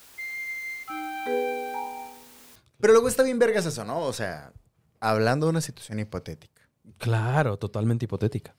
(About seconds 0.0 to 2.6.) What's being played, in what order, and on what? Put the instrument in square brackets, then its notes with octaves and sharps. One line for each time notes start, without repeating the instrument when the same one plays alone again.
[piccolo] C7
[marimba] D#4 E6 [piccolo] G5
[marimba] B3 G#4 B4
G#5 A#5 B5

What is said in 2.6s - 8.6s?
Pero luego está bien vergas eso, ¿no? O sea, hablando de una situación hipotética. Claro, totalmente hipotética.